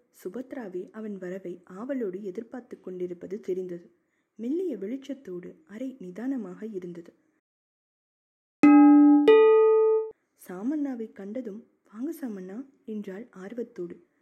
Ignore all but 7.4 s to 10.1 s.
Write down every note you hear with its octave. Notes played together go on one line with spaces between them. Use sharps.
D4
A4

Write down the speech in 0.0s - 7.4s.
சுபத்ராவே அவன் வரவை ஆவலோடு எதிர்பார்த்து கொண்டிருப்பது தெரிந்தது. மெல்லிய வெளிச்சத்தோடு அறை நிதானமாக இருந்தது.